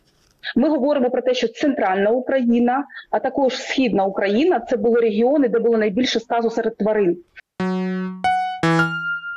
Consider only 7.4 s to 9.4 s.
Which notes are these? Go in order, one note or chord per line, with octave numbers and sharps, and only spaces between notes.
F#3
F#5
E3
F6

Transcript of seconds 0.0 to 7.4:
Ми говоримо про те, що центральна Україна, а також східна Україна це були регіони, де було найбільше сказу серед тварин.